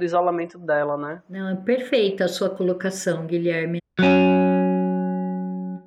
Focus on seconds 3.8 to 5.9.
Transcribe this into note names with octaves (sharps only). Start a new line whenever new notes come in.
F#3 C#4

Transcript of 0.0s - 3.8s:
do isolamento dela, né? Não, é perfeita a sua colocação, Guilherme.